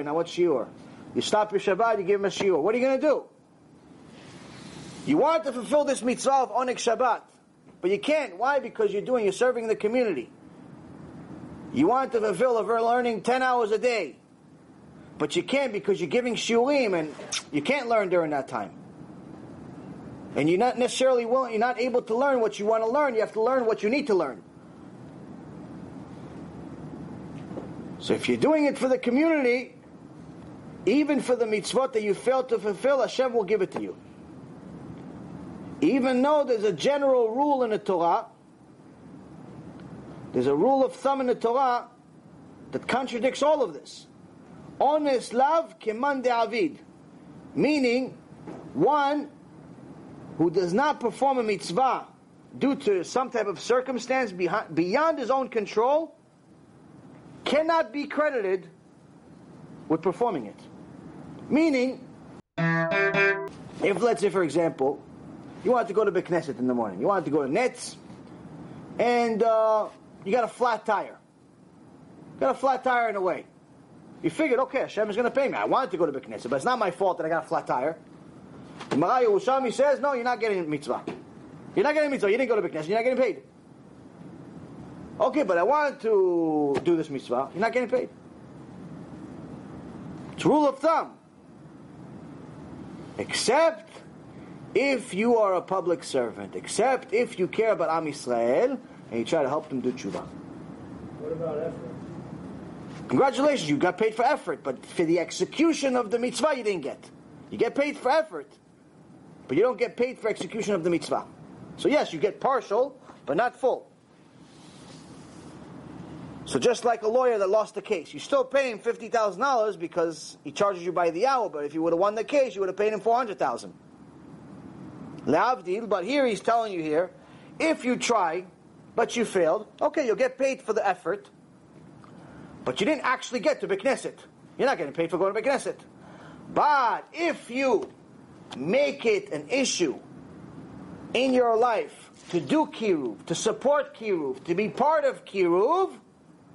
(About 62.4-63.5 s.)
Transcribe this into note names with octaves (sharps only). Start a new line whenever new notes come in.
E3
G3
G3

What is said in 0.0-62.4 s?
now, what shiur? You stop your Shabbat, you give him a shiur. What are you going to do? You want to fulfill this mitzvah of Oneg Shabbat, but you can't. Why? Because you're doing, you're serving the community. You want to fulfill of learning 10 hours a day, but you can't because you're giving shiurim and you can't learn during that time. And you're not necessarily willing, you're not able to learn what you want to learn, you have to learn what you need to learn. So if you're doing it for the community, even for the mitzvot that you failed to fulfill, Hashem will give it to you. Even though there's a general rule in the Torah, there's a rule of thumb in the Torah that contradicts all of this. Honest love keman avid, meaning one who does not perform a mitzvah due to some type of circumstance beyond his own control cannot be credited with performing it. Meaning,